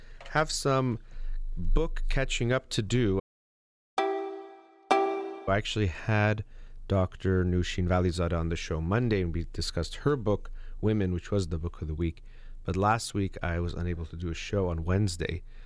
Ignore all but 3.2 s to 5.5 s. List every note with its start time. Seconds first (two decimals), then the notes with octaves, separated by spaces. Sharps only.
3.98 E4 G4
4.91 E4 G4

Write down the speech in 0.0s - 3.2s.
have some book catching up to do.